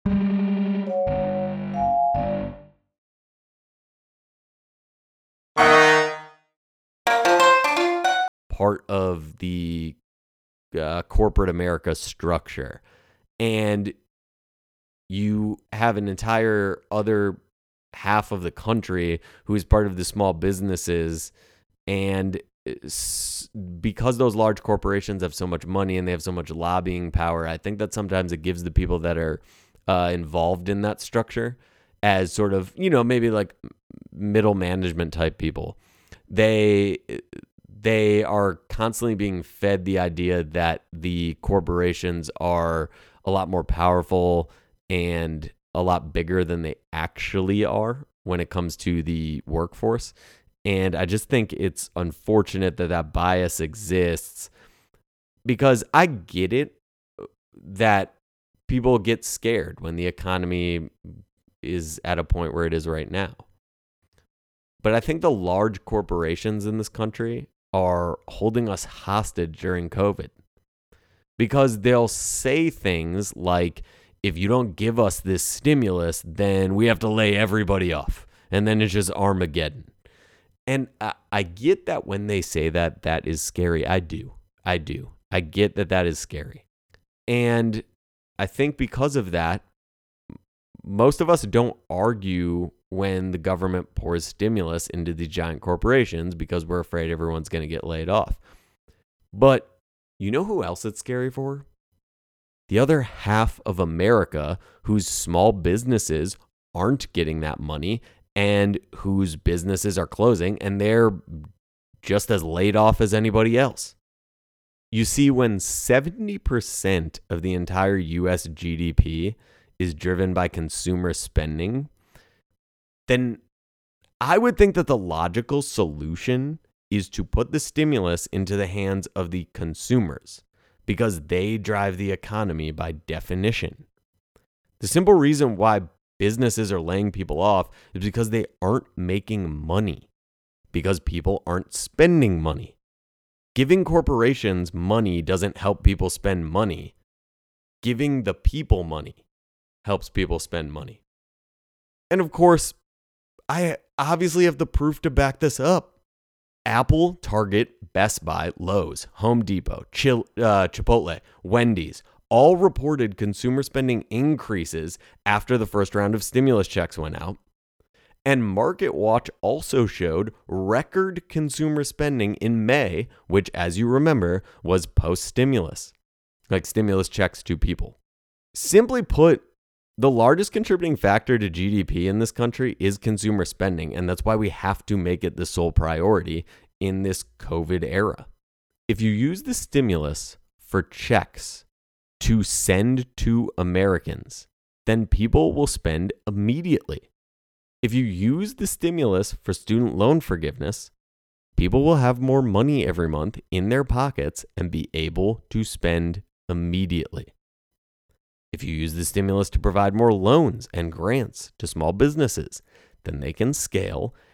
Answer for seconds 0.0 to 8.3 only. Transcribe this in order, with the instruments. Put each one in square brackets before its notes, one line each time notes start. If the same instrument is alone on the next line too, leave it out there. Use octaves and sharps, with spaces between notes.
[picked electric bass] G3 G#3
[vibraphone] C#5 F#5
[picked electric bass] G1
[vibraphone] F5 G#5
[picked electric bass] G1 [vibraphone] D5
[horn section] D#3 D#4 [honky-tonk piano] E5 F#5 C#6
[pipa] A#3
F3
C5
D4
F4
F#5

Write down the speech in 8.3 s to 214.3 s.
part of the uh, corporate America structure. And you have an entire other half of the country who is part of the small businesses and because those large corporations have so much money and they have so much lobbying power, I think that sometimes it gives the people that are uh, involved in that structure as sort of, you know, maybe like middle management type people. They they are constantly being fed the idea that the corporations are a lot more powerful and a lot bigger than they actually are when it comes to the workforce. And I just think it's unfortunate that that bias exists because I get it uh, that people get scared when the economy is at a point where it is right now. But I think the large corporations in this country are holding us hostage during COVID because they'll say things like, if you don't give us this stimulus, then we have to lay everybody off. And then it's just Armageddon. And I, I get that when they say that, that is scary. I do. I do. I get that that is scary. And I think because of that, most of us don't argue when the government pours stimulus into the giant corporations because we're afraid everyone's going to get laid off. But you know who else it's scary for? The other half of America whose small businesses aren't getting that money and whose businesses are closing and they're just as laid off as anybody else. You see, when 70% of the entire US GDP is driven by consumer spending, then I would think that the logical solution is to put the stimulus into the hands of the consumers because they drive the economy by definition. The simple reason why businesses are laying people off is because they aren't making money, because people aren't spending money. Giving corporations money doesn't help people spend money. Giving the people money helps people spend money. And of course, I obviously have the proof to back this up. Apple, Target, Best Buy, Lowe's, Home Depot, Chil- uh, Chipotle, Wendy's all reported consumer spending increases after the first round of stimulus checks went out. And MarketWatch also showed record consumer spending in May, which, as you remember, was post stimulus, like stimulus checks to people. Simply put, the largest contributing factor to GDP in this country is consumer spending, and that's why we have to make it the sole priority in this COVID era. If you use the stimulus for checks to send to Americans, then people will spend immediately. If you use the stimulus for student loan forgiveness, people will have more money every month in their pockets and be able to spend immediately. If you use the stimulus to provide more loans and grants to small businesses, then they can scale